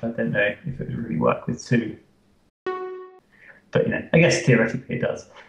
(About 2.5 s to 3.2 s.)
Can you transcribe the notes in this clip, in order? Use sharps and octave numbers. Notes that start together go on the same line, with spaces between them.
F#4